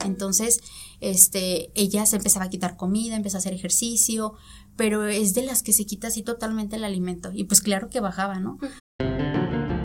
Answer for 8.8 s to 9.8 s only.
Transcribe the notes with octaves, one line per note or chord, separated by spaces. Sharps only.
G1 C3
D3
A#2 D3 F3 F#3
D2 D3 A#3
F#1 C#2 F3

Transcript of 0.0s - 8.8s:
Entonces, este, ella se empezaba a quitar comida, empezó a hacer ejercicio, pero es de las que se quita así totalmente el alimento. Y pues claro que bajaba, ¿no?